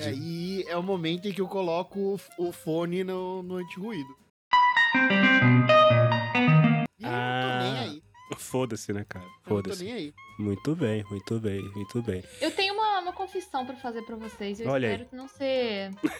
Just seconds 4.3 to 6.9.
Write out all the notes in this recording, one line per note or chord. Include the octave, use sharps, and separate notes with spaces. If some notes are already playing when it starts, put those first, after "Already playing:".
B5
A#5
C4
G3
C4
B2
D#5
A#2
A#5
B3
D#3
A#3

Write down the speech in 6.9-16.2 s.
E eu não Ah, tô nem aí. Foda-se, né, cara? Eu não tô Foda-se. nem aí. Muito bem, muito bem, muito bem. Eu tenho uma, uma confissão pra fazer pra vocês. Eu Olha aí. espero não ser,